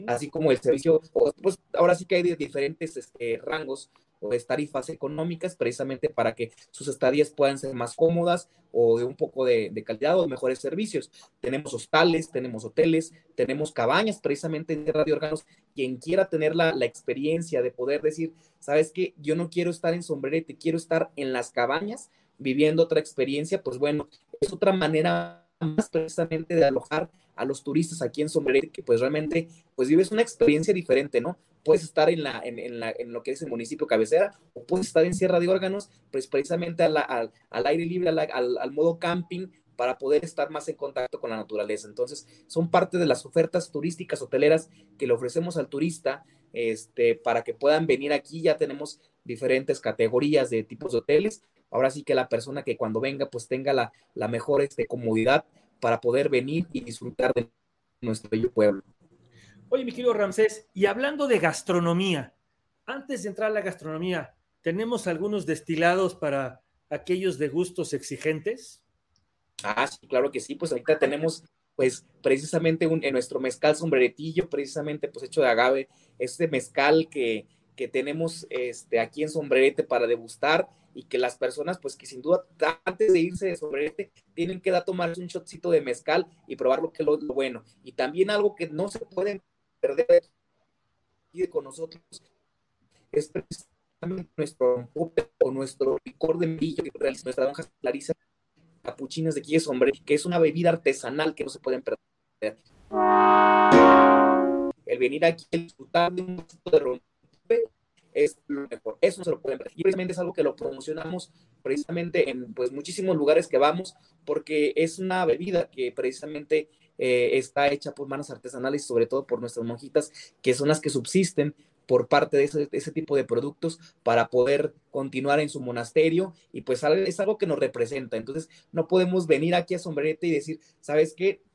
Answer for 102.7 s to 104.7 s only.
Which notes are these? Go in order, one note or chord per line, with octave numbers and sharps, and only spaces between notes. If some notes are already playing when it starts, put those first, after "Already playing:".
G#3 D#4 F#4
C#4 F4 A#4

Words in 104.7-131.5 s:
El venir aquí a disfrutar de un de rompe es lo mejor. Eso no se lo pueden perder. Y precisamente es algo que lo promocionamos precisamente en pues muchísimos lugares que vamos, porque es una bebida que precisamente eh, está hecha por manos artesanales y sobre todo por nuestras monjitas, que son las que subsisten por parte de ese, tipo de productos para poder continuar en su monasterio y pues es algo que nos representa. Entonces no podemos venir aquí a Sombrerete y decir, ¿sabes qué?